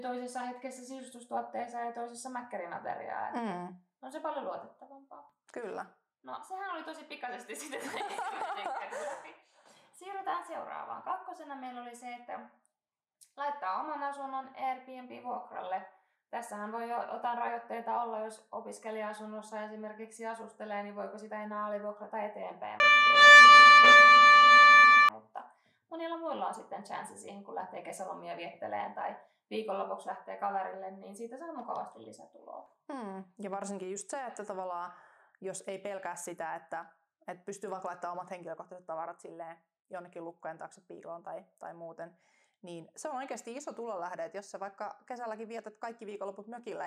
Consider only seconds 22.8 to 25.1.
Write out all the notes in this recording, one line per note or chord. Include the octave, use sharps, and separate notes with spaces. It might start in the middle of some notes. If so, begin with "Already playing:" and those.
Already playing: D5
D5
D5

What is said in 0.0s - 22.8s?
toisessa hetkessä sisustustuotteissa ja toisessa mäkkärinateriaa. Mm. On se paljon luotettavampaa. Kyllä. No, sehän oli tosi pikaisesti sitten Siirrytään seuraavaan. Kakkosena meillä oli se, että laittaa oman asunnon Airbnb-vuokralle. Tässähän voi jotain rajoitteita olla, jos opiskelija-asunnossa esimerkiksi asustelee, niin voiko sitä enää alivuokrata eteenpäin,